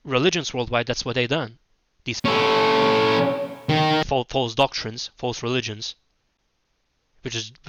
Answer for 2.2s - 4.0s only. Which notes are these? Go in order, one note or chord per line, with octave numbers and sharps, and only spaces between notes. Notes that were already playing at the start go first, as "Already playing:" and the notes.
C#4 A4
D#3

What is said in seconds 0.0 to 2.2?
religions worldwide, that's what they done. These